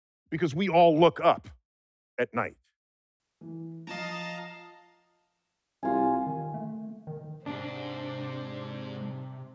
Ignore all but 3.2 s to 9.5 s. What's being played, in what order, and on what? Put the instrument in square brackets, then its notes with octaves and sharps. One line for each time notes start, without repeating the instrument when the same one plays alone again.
[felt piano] E3
[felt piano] F3 [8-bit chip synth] D#5 A#5 [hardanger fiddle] F5 A5
[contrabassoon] C2 [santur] F4 G#5
[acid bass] D#3
A3
D#3
[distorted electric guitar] G#2 [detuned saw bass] C3 [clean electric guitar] D4 [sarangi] C5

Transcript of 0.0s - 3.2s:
because we all look up at night.